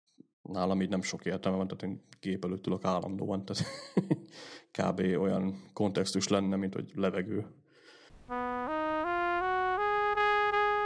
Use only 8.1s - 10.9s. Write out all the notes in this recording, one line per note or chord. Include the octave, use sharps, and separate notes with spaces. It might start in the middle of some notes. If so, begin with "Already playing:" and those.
B3
D#4
F4
F#4
G#4
G#4
G#4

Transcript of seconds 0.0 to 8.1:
nálam így nem sok értelme van, tehát én gép előtt ülök állandóan, tehát kb. olyan kontextus lenne, mint hogy levegő.